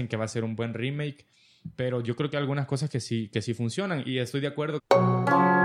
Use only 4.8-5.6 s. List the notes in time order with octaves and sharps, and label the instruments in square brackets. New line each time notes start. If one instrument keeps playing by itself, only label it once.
[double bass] B2 F#3 [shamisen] C#5
[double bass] C#3 F#3 [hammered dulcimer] F3 C#4